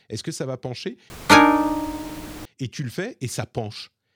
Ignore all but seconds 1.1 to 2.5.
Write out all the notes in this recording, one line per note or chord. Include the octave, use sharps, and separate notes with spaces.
D4 D#4 A#4 G#5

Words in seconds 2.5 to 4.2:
Et tu le fais et ça penche.